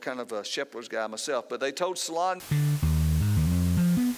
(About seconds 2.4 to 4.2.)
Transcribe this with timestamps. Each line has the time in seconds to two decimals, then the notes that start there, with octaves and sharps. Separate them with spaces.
2.51 D3
2.82 D#2
3.21 G#2
3.36 D#2
3.51 F2
3.77 F3
3.97 B3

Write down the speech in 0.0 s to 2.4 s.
kind of a Sheplers guy myself, but they told Salon